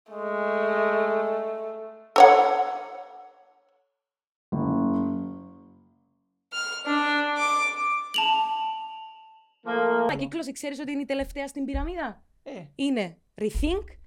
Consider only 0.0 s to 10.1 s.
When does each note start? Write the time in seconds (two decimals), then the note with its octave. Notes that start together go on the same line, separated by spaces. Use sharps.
0.12 G#3 A3
2.16 A4 C#5 F#5
4.52 F#1
6.53 F6
6.87 D4
7.37 D6
8.14 A5 F7 F#7
9.66 F3 A3 A#3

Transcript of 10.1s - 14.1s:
ανακύκλωση ξέρεις ότι είναι η τελευταία στην πυραμίδα. Ε, Είναι rethink,